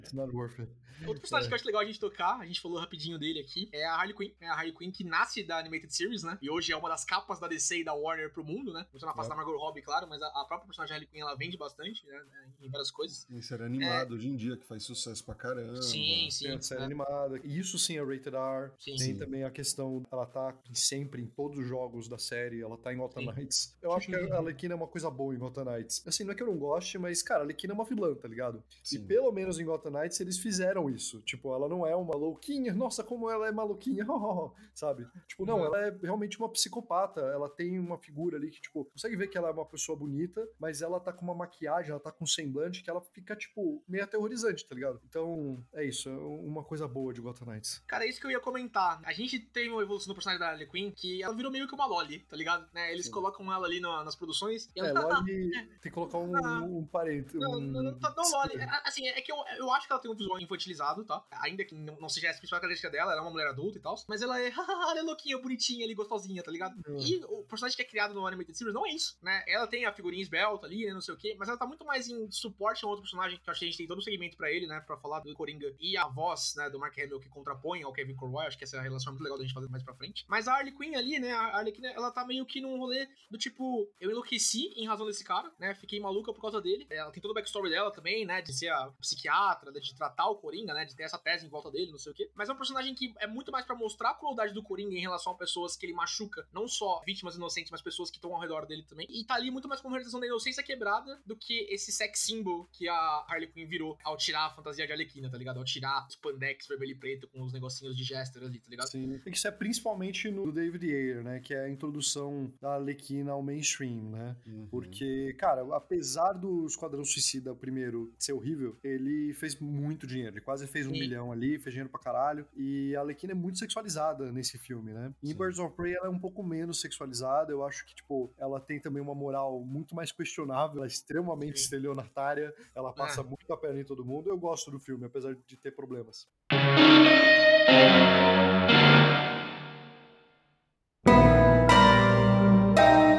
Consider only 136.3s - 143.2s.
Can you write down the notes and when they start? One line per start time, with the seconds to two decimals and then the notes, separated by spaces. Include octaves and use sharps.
136.52 C#3
136.77 C#4 D#4
137.06 D#5
137.68 C#3 C4
137.87 F#2
138.68 D3 A#3
141.07 A#1 D#3 E3 B3
141.69 B1 A#2 G3 A#4 C5 D5 B5
142.77 D#4 E5 G5